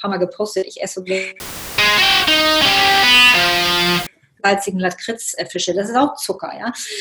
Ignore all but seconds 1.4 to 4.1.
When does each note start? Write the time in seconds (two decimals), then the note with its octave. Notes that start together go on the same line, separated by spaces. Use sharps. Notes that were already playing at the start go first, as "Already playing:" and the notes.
1.79 G#3
1.98 F#4 G5
2.28 D#4
2.62 C#4 G4
3.03 B3
3.35 F3